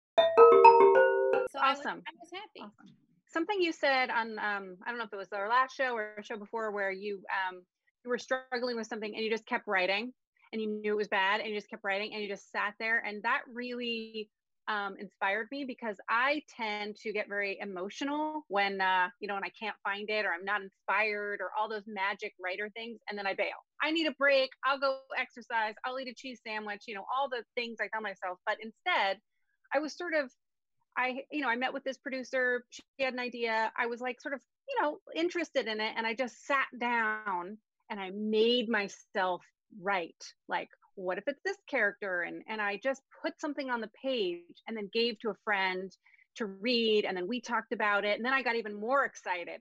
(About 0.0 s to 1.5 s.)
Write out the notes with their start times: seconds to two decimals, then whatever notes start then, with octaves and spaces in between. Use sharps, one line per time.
0.18 E5
0.37 A#4
0.52 G4
0.64 A#5
0.80 G4
0.95 C5
1.33 B4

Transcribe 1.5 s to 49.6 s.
So awesome I was, I was happy. Awesome. Something you said on um i don't know if it was our last show or show before where you um you were struggling with something and you just kept writing and you knew it was bad and you just kept writing and you just sat there and that really um, inspired me because I tend to get very emotional when uh, you know when I can't find it or I'm not inspired or all those magic writer things and then I bail. I need a break. I'll go exercise. I'll eat a cheese sandwich. You know all the things I tell myself. But instead, I was sort of I you know I met with this producer. She had an idea. I was like sort of you know interested in it and I just sat down and I made myself write like what if it's this character and and I just put something on the page and then gave to a friend to read and then we talked about it and then I got even more excited